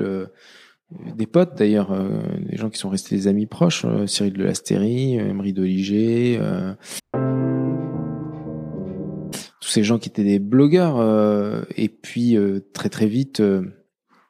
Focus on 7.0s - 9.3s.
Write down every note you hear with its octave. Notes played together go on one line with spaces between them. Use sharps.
C3 A3 C4
E3
D#3
D#2
D#3
D#2
F#2 G3
D#3